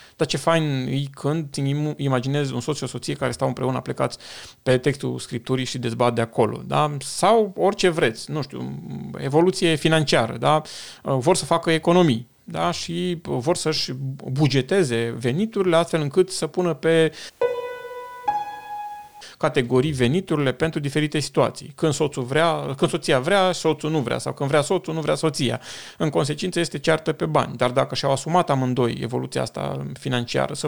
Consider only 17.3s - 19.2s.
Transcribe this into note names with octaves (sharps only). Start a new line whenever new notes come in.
B4
G#5